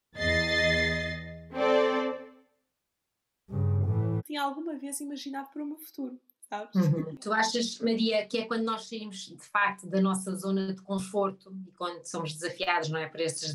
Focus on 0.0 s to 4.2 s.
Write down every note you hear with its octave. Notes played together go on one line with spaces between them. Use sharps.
E2 D#5 A6 C7
C4 A4 C5 D5
G2 C#3
A2 E3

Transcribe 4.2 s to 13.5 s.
tinha alguma vez imaginado para o meu futuro. Uhum. Tu achas, Maria, que é quando nós saímos de facto da nossa zona de conforto e quando somos desafiados, não é, para esses